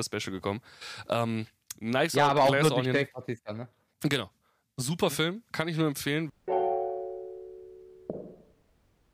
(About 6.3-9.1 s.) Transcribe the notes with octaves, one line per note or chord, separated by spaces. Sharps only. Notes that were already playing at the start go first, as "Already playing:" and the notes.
F#4 A4 C#5 F5 G5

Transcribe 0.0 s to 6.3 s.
Special gekommen. Ähm, Knives Ja, Out, aber auch Glass Onion. Dave Bautista, ne? Genau. Super Film, kann ich nur empfehlen.